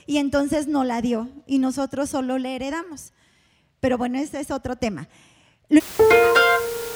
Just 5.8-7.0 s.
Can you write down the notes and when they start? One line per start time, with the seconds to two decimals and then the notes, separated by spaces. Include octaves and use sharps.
5.99 A4
6.10 F4 A#4
6.35 C5 F5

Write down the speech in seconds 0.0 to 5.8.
y entonces no la dio y nosotros solo le heredamos. Pero bueno, ese es otro tema. Lo